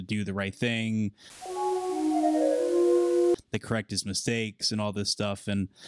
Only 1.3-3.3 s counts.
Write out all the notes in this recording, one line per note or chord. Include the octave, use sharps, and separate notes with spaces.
F#5
F#4
G#5
F#4
F#5
D#4 F#5
F#5
D#4 F5
D#5
B4 D#5
C#5
F4
B4
F4